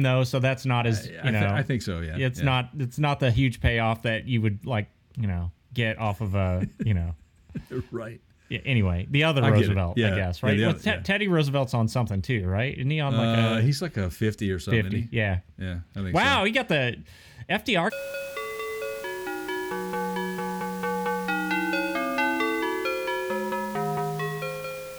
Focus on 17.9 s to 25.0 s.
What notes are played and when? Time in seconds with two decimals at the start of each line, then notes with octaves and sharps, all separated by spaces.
17.92 C#5
18.14 C#5
18.37 A4
18.59 A4
18.82 C#5
19.04 F#4
19.27 D#4
19.48 F#4
19.71 F#3
19.93 F#3
20.16 F#4
20.38 F#3
20.61 F#3
20.83 F#3
21.06 F#3
21.28 D#4
21.51 E4
21.73 C#5
21.95 C4
22.18 E4
22.40 A4
22.62 F#4
22.85 C5
23.07 F#4
23.30 G#3
23.52 G#3
23.75 D#3
23.97 D#3
24.19 G#4
24.42 C5
24.64 C5